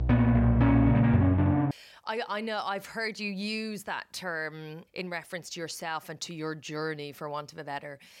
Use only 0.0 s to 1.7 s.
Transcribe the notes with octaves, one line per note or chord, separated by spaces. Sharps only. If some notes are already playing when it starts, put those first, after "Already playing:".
Already playing: B1
A#2 B3
B1
A#2 C#4
C#3
G3
A#3
F#2
C#4
C#3 D4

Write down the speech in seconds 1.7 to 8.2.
I, I know I've heard you use that term in reference to yourself and to your journey, for want of a better